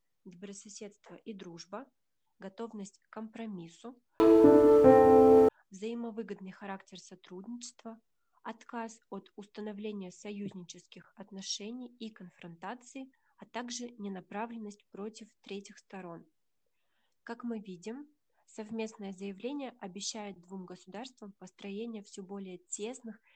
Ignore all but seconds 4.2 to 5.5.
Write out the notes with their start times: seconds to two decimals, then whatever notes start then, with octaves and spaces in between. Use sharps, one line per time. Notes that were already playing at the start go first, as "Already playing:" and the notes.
Already playing: E4 A4
4.44 D4
4.84 C4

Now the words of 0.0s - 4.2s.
добрососедство и дружба, готовность к компромиссу,